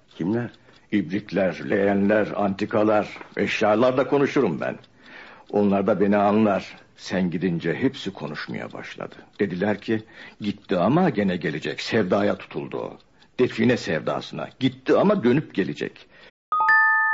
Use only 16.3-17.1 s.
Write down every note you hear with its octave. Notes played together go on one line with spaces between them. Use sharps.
D#6
A5
A6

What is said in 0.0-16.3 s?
Kimler? İbrikler, leğenler, antikalar, eşyalarla konuşurum ben. Onlar da beni anlar. Sen gidince hepsi konuşmaya başladı. Dediler ki gitti ama gene gelecek. Sevdaya tutuldu o. Define sevdasına. Gitti ama dönüp gelecek.